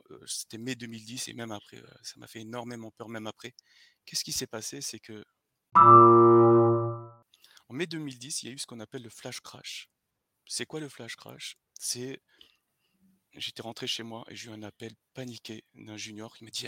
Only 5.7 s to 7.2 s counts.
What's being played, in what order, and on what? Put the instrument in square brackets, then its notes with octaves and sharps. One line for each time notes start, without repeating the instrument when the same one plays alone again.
[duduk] A#2 [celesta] B5 D6 E6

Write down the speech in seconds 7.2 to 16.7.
en mai 2010, il y a eu ce qu'on appelle le flash crash. C'est quoi le flash crash? C'est j'étais rentré chez moi et j'ai eu un appel paniqué d'un junior qui m'a dit